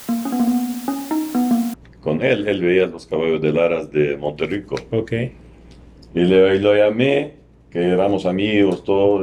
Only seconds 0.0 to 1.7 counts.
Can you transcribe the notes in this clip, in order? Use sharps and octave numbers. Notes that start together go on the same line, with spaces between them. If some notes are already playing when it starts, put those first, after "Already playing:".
A#3
C#4
B3
A#3
B3
C#4
D#4
B3
A#3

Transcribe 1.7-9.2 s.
con él. Él veía los caballos de Laras de Monterrico. Ok. Y le, y lo llamé, que éramos amigos, todo.